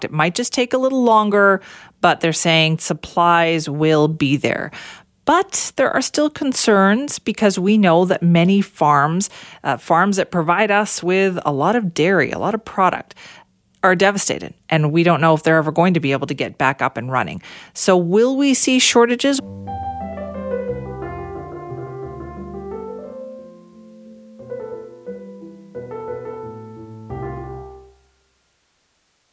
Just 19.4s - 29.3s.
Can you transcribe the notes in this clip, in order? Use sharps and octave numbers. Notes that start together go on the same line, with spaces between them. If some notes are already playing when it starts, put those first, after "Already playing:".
Already playing: G2
E2 G5
G5
G3 E5
E5
D5
G3 C5
B4
C2 B4
G4
F2 F4
G4
D3 F4
F4
C3 G4
F4
G4
D2 F4
F4
G3 F4
G4
B3 A4
B4
D5
A3 C5
F3
A3
A3
B2 C5
B4
A4
F4 B4
G3 B4
E3
B2 B4
A4
B2 B4
A4
A2
A2
C2 G4
F4
G4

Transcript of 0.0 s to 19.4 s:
It might just take a little longer, but they're saying supplies will be there. But there are still concerns because we know that many farms, uh, farms that provide us with a lot of dairy, a lot of product, are devastated, and we don't know if they're ever going to be able to get back up and running. So, will we see shortages?